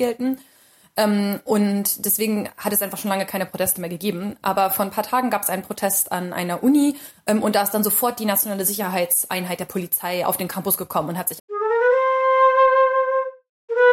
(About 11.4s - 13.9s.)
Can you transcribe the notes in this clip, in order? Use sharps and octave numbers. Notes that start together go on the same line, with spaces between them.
G#4
A4
A#4
B4
C5
A#4
B4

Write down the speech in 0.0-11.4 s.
gelten. Ähm, und deswegen hat es einfach schon lange keine Proteste mehr gegeben. Aber vor ein paar Tagen gab es einen Protest an einer Uni ähm, und da ist dann sofort die nationale Sicherheitseinheit der Polizei auf den Campus gekommen und hat sich